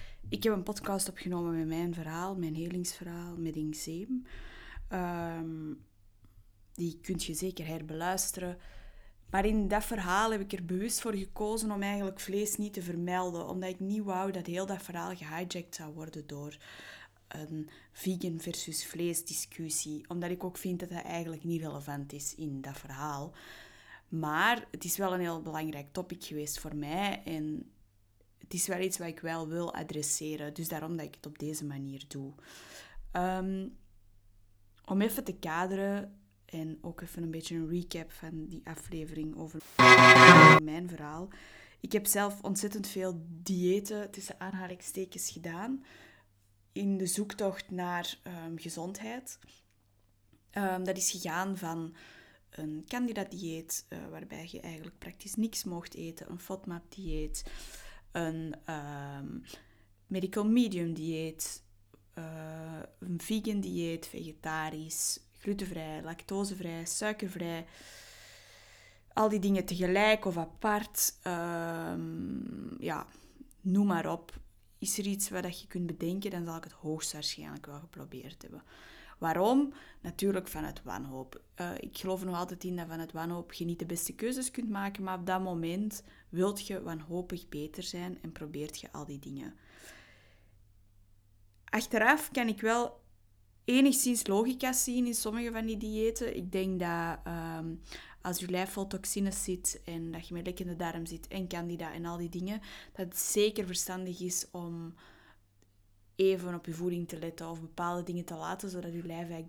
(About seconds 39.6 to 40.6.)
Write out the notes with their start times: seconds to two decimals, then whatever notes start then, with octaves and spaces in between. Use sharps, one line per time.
39.79 B2
39.98 B2
40.15 B2
40.27 F3
40.34 B2 D#3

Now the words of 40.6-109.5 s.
mijn verhaal. Ik heb zelf ontzettend veel diëten tussen aanhalingstekens gedaan in de zoektocht naar um, gezondheid. Um, dat is gegaan van een candida-dieet, uh, waarbij je eigenlijk praktisch niks mocht eten, een FODMAP-dieet, een um, medical medium-dieet, uh, een vegan-dieet, vegetarisch, glutenvrij, lactosevrij, suikervrij. Al die dingen tegelijk of apart. ja, noem maar op is er iets wat je kunt bedenken, dan zal ik het hoogstwaarschijnlijk wel geprobeerd hebben. Waarom? Natuurlijk vanuit wanhoop. Uh, ik geloof nog altijd in dat vanuit wanhoop je niet de beste keuzes kunt maken, maar op dat moment wilt je wanhopig beter zijn en probeert je al die dingen. Achteraf kan ik wel enigszins logica zien in sommige van die diëten. Ik denk dat um, als je lijf vol toxines zit en dat je met lek in de darm zit en candida en al die dingen, dat het zeker verstandig is om even op je voeding te letten of bepaalde dingen te laten, zodat je lijf eigenlijk